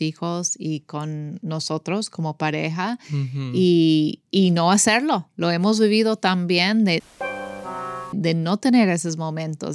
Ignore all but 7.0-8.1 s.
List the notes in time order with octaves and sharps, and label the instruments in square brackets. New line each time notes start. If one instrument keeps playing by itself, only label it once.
[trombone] G2 [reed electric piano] C5 [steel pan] C#5 G5
[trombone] C3 [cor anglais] F#3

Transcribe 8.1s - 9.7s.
de no tener esos momentos,